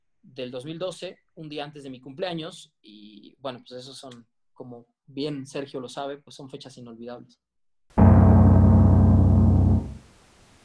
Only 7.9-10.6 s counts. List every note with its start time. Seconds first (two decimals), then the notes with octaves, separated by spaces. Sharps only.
7.98 C2 F#2 A2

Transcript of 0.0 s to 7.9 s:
del 2012, un día antes de mi cumpleaños y bueno, pues esos son, como bien Sergio lo sabe, pues son fechas inolvidables.